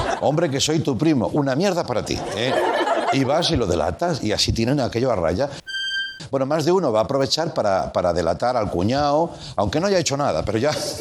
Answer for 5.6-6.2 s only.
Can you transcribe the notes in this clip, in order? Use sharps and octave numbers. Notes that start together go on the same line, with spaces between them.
G6